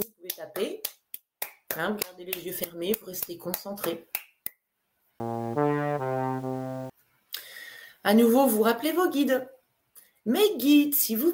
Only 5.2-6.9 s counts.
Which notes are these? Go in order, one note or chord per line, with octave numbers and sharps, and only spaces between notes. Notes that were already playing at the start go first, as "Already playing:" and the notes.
Already playing: A#2
D3
C3
C3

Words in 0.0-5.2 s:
vous pouvez taper. Hein, gardez les yeux fermés, vous restez concentré.